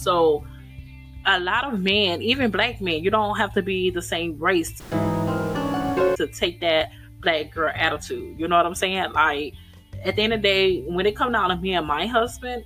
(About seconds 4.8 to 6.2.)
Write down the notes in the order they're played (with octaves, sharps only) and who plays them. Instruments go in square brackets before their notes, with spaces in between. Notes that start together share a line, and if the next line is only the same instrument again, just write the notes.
[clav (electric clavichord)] G#2 E3 F#3 [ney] D#4 [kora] E4
[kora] C4 [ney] A#4
[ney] C#4 [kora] D4 D5
[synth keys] F#5
[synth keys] F#4 C#5 [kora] A4 C5 F5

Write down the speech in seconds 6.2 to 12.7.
to take that black girl attitude. You know what I'm saying? Like at the end of the day, when it comes down to me and my husband,